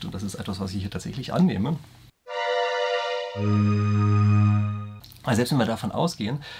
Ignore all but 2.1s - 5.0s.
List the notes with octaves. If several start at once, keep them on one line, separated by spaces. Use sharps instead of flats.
B4 D5 F5 A#5 B5
G#2 D#6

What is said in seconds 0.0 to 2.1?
und das ist etwas, was ich hier tatsächlich annehme,